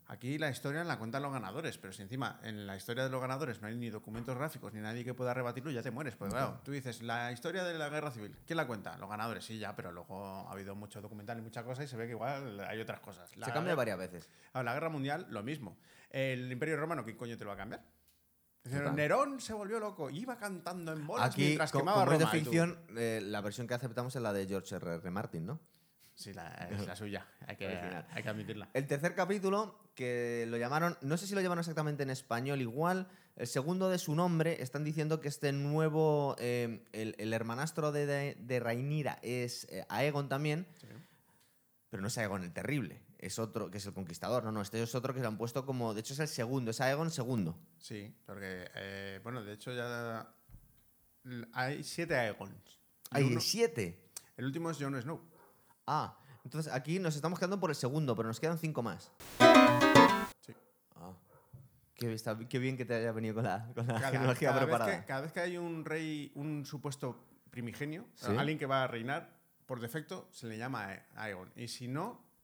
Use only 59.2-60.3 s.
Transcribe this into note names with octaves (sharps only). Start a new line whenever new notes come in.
B3 D#4 E4 F#4 E5
B3 C4 D4 D#5
B2
C#4 D#4 G4
F3 B3 C#4 A4 A#4 C#5
G3 A3